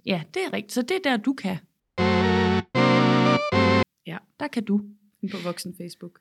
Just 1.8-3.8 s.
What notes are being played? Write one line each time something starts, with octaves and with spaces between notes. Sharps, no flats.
F#2 F#3 A3 C5
A#4
C3 F#3 A#3 D4 C5
D5
G2 F#3 A3 C4 C5